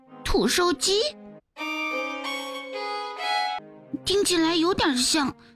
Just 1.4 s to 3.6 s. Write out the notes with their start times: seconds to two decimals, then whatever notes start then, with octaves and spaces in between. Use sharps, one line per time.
1.56 D#4 D6
1.90 C#4 C5
2.24 C#6
2.73 G#4 B4
3.18 E5 F#5 G#5